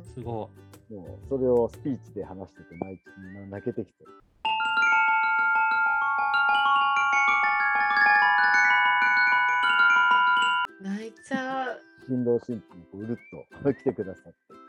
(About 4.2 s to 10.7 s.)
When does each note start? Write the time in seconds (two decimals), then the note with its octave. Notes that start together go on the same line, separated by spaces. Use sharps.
4.45 A5 F7
4.60 F6
4.65 F7
4.77 F6
4.82 D7
4.87 C#7
4.92 A5
5.08 A5
5.23 F6
5.39 F6
5.55 A5
5.71 F6
5.86 G#5
6.02 C#6
6.18 G#5
6.34 F6 F7
6.49 G#5
6.55 F#7
6.65 C#6
6.76 F7
6.81 G#5
6.96 F6 D7
7.13 G#5 C#7
7.28 D6 D7
7.43 G#5 A6
7.60 F6 G#6
7.75 G#5
7.80 A6
7.90 D6
7.97 G#6
8.01 G#5 A6
8.15 A6
8.22 B5 G#6
8.38 F#6
8.44 A6
8.54 F#6 C#7
8.65 B6
8.70 B5
8.85 B5
9.02 F#6 D7
9.06 C#7
9.17 F#6
9.27 D7
9.32 B5
9.49 B5 D7
9.63 F6 F#7
9.70 F7
9.79 F6
9.90 D7
9.96 B5
10.11 B5 F7
10.27 F6
10.37 F#7
10.42 F6 F7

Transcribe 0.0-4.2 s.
すごもうそれをスピーチで話してて泣いな泣けてきて、